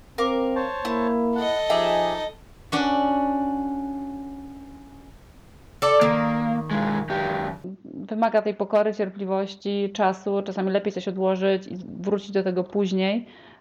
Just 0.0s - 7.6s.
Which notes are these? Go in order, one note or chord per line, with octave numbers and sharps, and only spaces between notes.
C4 A#4 F5 D6
C5 C#5 A5
A#3 E4
A4 D#5 F#5
F3 D#4 G4 G#4 E5
C#4 D4 F#4
A4 D5
D#3 A#3
B1 G#3
F#2 G4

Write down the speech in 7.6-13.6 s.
wymaga tej pokory, cierpliwości, czasu. Czasami lepiej coś odłożyć i wrócić do tego później,